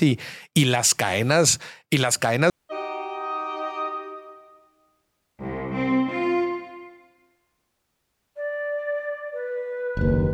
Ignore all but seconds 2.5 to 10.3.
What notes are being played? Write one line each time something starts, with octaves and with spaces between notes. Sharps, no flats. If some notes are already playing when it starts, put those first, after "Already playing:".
D#4 F#4 G4 D#5
C2
C4
F4
D5
B4
F#1 D#2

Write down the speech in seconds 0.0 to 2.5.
y, y las cadenas y las cadenas